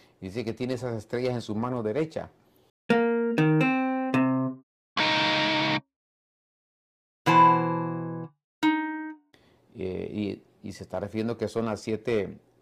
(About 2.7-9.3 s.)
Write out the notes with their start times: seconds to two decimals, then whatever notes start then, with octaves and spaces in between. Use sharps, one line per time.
2.90 A#3
3.38 D#3
3.61 C4
4.14 C3
4.97 C#2 D#4
7.26 B2 E3 C5 A5
8.63 D#4